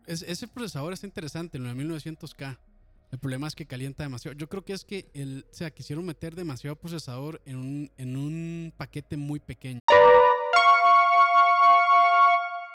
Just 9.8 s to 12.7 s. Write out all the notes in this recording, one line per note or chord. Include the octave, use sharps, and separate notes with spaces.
B4 D5 A#5
F5 C#6